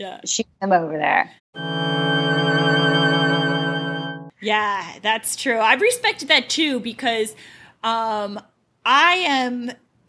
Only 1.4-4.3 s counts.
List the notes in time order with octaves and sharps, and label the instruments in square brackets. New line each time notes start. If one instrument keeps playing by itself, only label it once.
[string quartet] D3 E3 C#4 G6